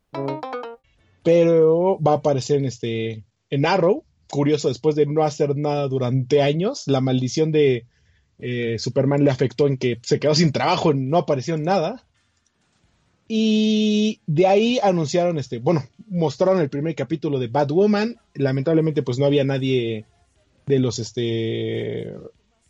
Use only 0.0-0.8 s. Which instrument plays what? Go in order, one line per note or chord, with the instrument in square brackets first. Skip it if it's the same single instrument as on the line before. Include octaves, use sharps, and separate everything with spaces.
[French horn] C#3 [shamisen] E4
[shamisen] D#4
C4
B3
A#3